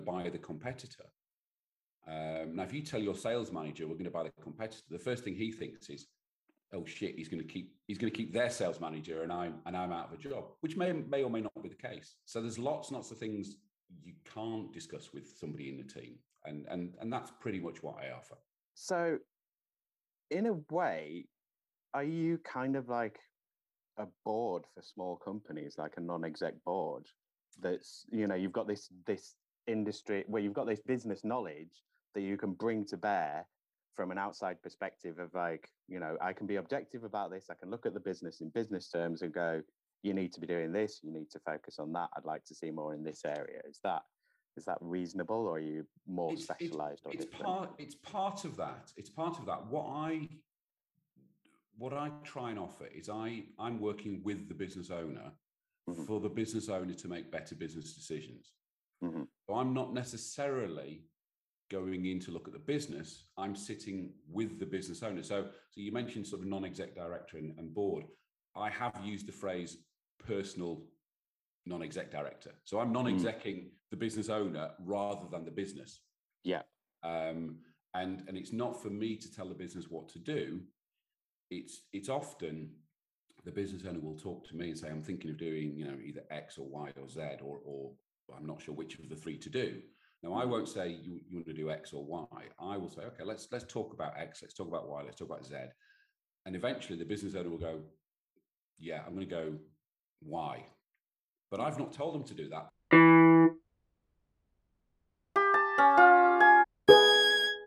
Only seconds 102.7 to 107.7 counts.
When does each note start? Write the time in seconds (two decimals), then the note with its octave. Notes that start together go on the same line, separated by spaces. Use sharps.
102.93 E3
105.36 G4
105.54 A5
105.78 C#4
105.97 F4
106.40 G#5
106.89 G#4 B4 G#6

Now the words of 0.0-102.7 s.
buy the competitor. Um, now, if you tell your sales manager we're going to buy the competitor, the first thing he thinks is, "Oh shit, he's going to keep he's going to keep their sales manager, and I'm and I'm out of a job," which may may or may not be the case. So there's lots and lots of things you can't discuss with somebody in the team, and and and that's pretty much what I offer. So, in a way, are you kind of like a board for small companies, like a non-exec board? That's you know you've got this this industry where you've got this business knowledge that you can bring to bear from an outside perspective of like you know I can be objective about this. I can look at the business in business terms and go, you need to be doing this, you need to focus on that. I'd like to see more in this area. Is that is that reasonable or are you more it's, specialized it's, or it's different? part it's part of that it's part of that what i what i try and offer is i i'm working with the business owner Mhm. for the business owner to make better business decisions Mhm. so i'm not necessarily going in to look at the business i'm sitting with the business owner so so you mentioned sort of non-exec director and, and board i have used the phrase personal non-exec director. So i'm non-execing the business owner rather than the business. Yeah. um, and and it's not for me to tell the business what to do. It's it's often the business owner will talk to me and say i'm thinking of doing you know either x or y or z or or i'm not sure which of the three to do. Now i won't say you, you want to do x or y. I will say okay let's let's talk about x let's talk about y let's talk about z. And eventually the business owner will go yeah i'm going to go y but i've mm-hmm. not told them to do that.